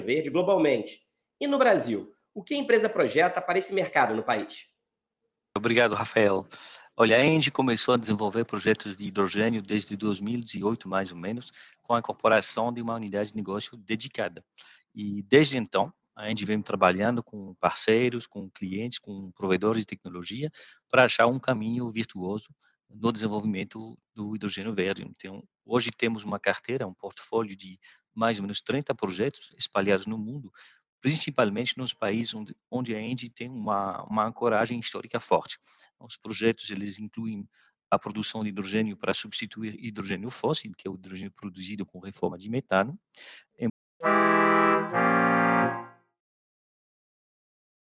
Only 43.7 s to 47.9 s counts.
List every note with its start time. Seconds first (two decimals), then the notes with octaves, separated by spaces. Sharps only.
44.02 E3 G#3 E4 G4
44.91 A#2 F3 A#3 C#4 G4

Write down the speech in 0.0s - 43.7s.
verde globalmente. E no Brasil, o que a empresa projeta para esse mercado no país? Obrigado, Rafael. Olha, a Engie começou a desenvolver projetos de hidrogênio desde 2018, mais ou menos, com a incorporação de uma unidade de negócio dedicada. E desde então, a Engie vem trabalhando com parceiros, com clientes, com provedores de tecnologia, para achar um caminho virtuoso no desenvolvimento do hidrogênio verde. Então, hoje temos uma carteira, um portfólio de mais ou menos 30 projetos espalhados no mundo, principalmente nos países onde, onde a Engie tem uma, uma ancoragem histórica forte. Os projetos, eles incluem a produção de hidrogênio para substituir hidrogênio fóssil, que é o hidrogênio produzido com reforma de metano, em